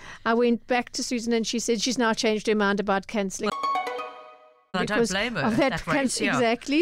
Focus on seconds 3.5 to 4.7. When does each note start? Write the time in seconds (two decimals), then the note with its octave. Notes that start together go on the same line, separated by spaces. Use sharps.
3.52 C#6
3.63 C#6
3.75 F#5
3.87 B4
3.98 D#5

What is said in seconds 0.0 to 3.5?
I went back to Susan, and she said she's now changed her mind about cancelling